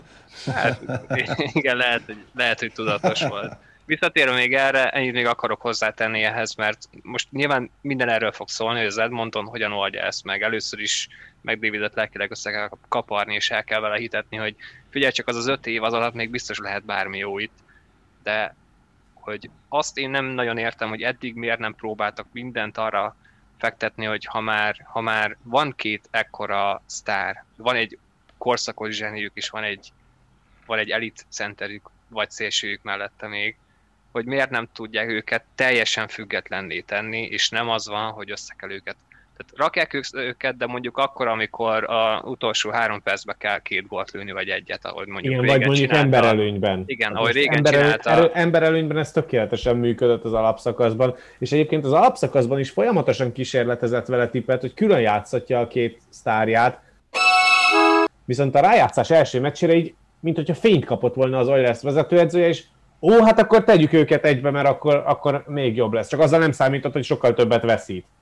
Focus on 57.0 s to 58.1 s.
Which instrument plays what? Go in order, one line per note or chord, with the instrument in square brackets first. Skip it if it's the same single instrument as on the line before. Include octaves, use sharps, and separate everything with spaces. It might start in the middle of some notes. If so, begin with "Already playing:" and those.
[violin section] F#5 C#6 E6
[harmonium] E4 G#4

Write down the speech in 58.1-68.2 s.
viszont a rájátszás első meccsére így, mint hogyha fényt kapott volna az Oilers vezetőedzője, és ó, hát akkor tegyük őket egybe, mert akkor, akkor még jobb lesz. Csak azzal nem számított, hogy sokkal többet veszít.